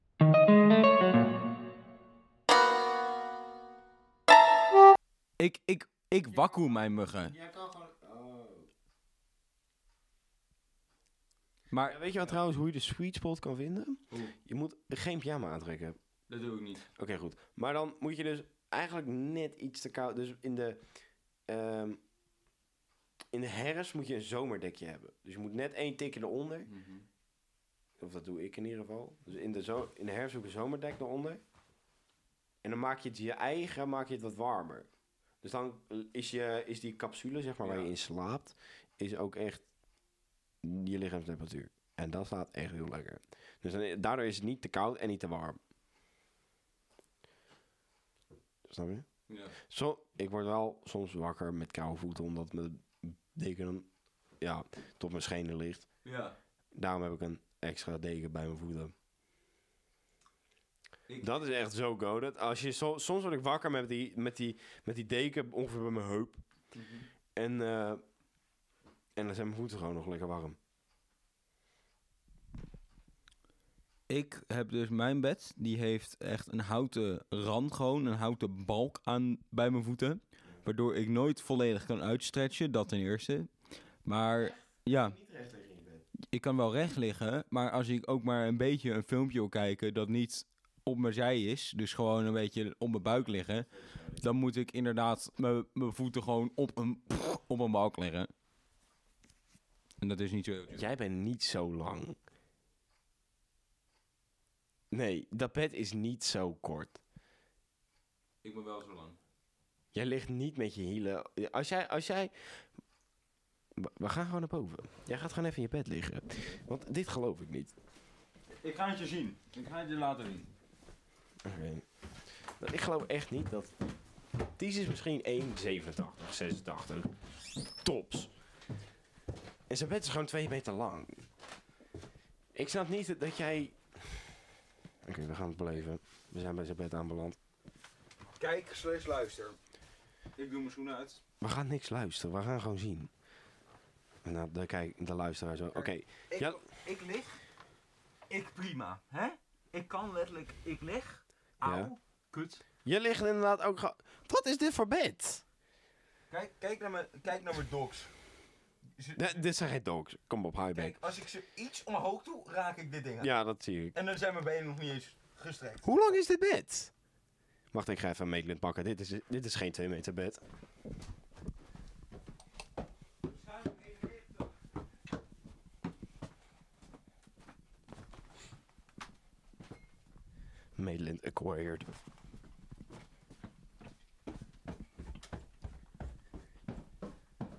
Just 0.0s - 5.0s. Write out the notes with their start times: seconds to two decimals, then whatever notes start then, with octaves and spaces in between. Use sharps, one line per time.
0.21 D#3
0.34 D#5
0.48 G#3
0.70 A3
0.84 C#5
1.01 F#3
1.14 A#2
2.49 A#3 B3 F#4
4.28 E5 A5 A#5
4.73 G4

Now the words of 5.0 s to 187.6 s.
Ik, ik, ik wakkoe mijn muggen. Jij kan gewoon... Oh. Maar weet je wat trouwens, hoe je de sweet spot kan vinden? Je moet geen pyjama aantrekken. dat doe ik niet. Oké, goed. Maar dan moet je dus eigenlijk net iets te koud... Dus in de... ehm, in de herfst moet je een zomerdekje hebben. Dus je moet net één tikje eronder. Of dat doe ik in ieder geval. Dus in de, zo in de herfst ook een zomerdek eronder. En dan maak je het je eigen, maak je het wat warmer. Dus dan is, je, is die capsule, zeg maar, waar je in slaapt, is ook echt je lichaamstemperatuur. En dat staat echt heel lekker. Dus dan, daardoor is het niet te koud en niet te warm. Snap je? Ja. Zo, ik word wel soms wakker met koude voeten, omdat mijn deken dan, ja, tot mijn schenen ligt. ja. Daarom heb ik een extra deken bij mijn voeten. Ik- Dat is echt zo goaded. Als je so- soms word ik wakker met die, met die, met die deken ongeveer bij mijn heup. En, eh, en dan zijn mijn voeten gewoon nog lekker warm. Ik heb dus mijn bed, die heeft echt een houten rand gewoon, een houten balk aan bij mijn voeten. Waardoor ik nooit volledig kan uitstretchen, dat ten eerste. Maar ja, ik kan wel recht liggen, maar als ik ook maar een beetje een filmpje wil kijken dat niet op mijn zij is, dus gewoon een beetje op mijn buik liggen, dan moet ik inderdaad mijn mijn voeten gewoon op een, op een balk leggen. En dat is niet zo... Jij bent niet zo lang. Nee, dat bed is niet zo kort. Ik ben wel zo lang. Jij ligt niet met je hielen. Als jij, als jij. We gaan gewoon naar boven. Jij gaat gewoon even in je bed liggen. Want dit geloof ik niet. Ik ga het je zien. Ik ga het je laten zien. Oké. Ik geloof echt niet dat. Ties is misschien 1,87, 86. Tops. En zijn bed is gewoon 2 meter lang. Ik snap niet dat jij. Oké, we gaan het beleven. We zijn bij zijn bed aanbeland. Kijk, slash luister. Ik doe mijn schoenen uit. We gaan niks luisteren, we gaan gewoon zien. En dan de, kijk, de luisteraar zo. Oké, Ik, Ja. ik lig. Ik prima, hè? Ik kan letterlijk, ik lig. Ja. Auw, kut. je ligt inderdaad ook. Wat is dit voor bed? Kijk, kijk, naar mijn, kijk naar mijn dogs. Nee, dit zijn geen dogs. Kom op, highback. kijk, als ik ze iets omhoog doe, raak ik dit ding aan. Ja, dat zie ik. En dan zijn mijn benen nog niet eens gestrekt. Hoe lang is dit bed? Wacht, ik ga even een meetlint pakken. Dit is, dit is geen 2 meter bed. Maitland acquired.